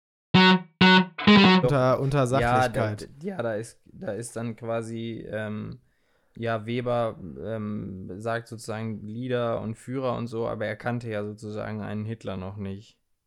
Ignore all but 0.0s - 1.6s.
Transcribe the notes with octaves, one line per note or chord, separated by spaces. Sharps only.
F#3
F#3
G#3
G3
F#3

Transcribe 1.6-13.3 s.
unter, unter Ja, da, Sachlichkeit. ja da, ist, da ist dann quasi, ähm, ja, Weber ähm, sagt sozusagen Lieder und Führer und so, aber er kannte ja sozusagen einen Hitler noch nicht.